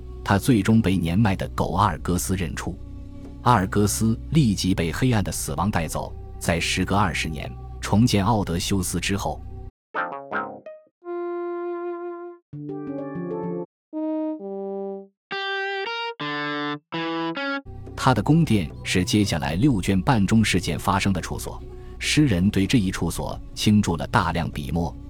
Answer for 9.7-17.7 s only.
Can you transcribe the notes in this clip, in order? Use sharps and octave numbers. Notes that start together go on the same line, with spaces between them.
F3 C4 D4 D#4 A4
C#3
C#2 G#2 G#3 A#3 C4
D#5
F4
D3
G4
C#4
D5
F3
A4
F3
D#4
G3
G4
A#4
D3
E3
C#4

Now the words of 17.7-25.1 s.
他的宫殿是接下来六卷半中事件发生的处所。诗人对这一处所倾注了大量笔墨，